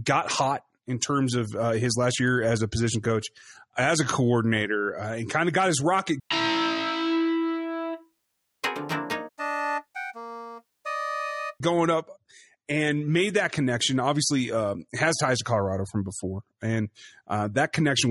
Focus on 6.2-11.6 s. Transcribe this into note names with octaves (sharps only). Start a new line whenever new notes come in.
E4 A#5
B3 C4 F#4 G#4 A#4 F#5
D3 F3
F3 F#3 A#3 C4 D4 E4
A#3 D#4 C#5
D4 D#5 A5
F#5 G5
A#3
D5 D#5 D#6